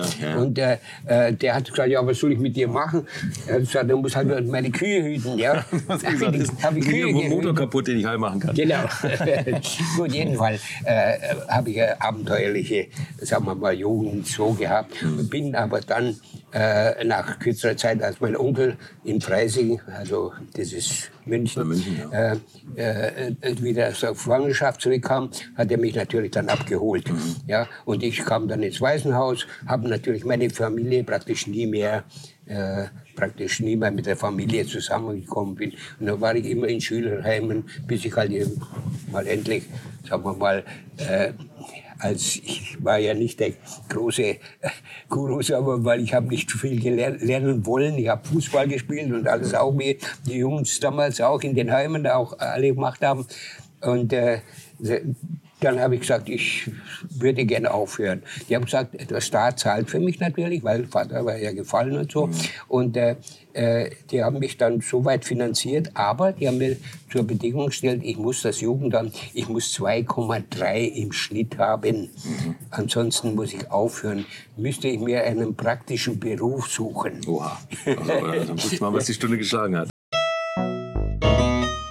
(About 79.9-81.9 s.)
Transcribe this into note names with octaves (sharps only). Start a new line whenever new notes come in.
E5
B2 F#3
G#1
C#2 A2 D#3 E3 C#6
B2 B5
D#5